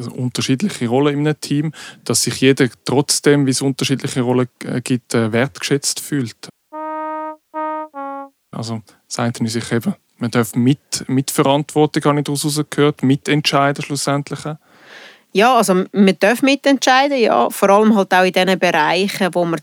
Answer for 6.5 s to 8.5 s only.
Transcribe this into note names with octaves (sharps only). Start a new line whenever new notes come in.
D#4
D#4
C#4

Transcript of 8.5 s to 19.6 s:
Also das eine ist eben, man darf mit, Verantwortung, habe ich daraus gehört, mitentscheiden schlussendlich. Ja, also man darf mitentscheiden, ja, vor allem halt auch in den Bereichen, wo man